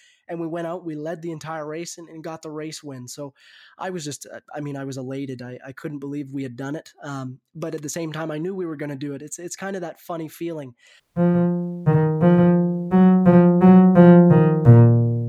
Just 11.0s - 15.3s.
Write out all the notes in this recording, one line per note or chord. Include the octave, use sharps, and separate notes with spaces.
F3
D#3
F3
F#3
F3
F#3
F3
D#3
A#2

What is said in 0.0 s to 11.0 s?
and we went out, we led the entire race and, and got the race win. So I was just, uh, I mean, I was elated. I, I couldn't believe we had done it. Um, but at the same time, I knew we were going to do it. It's, it's kind of that funny feeling.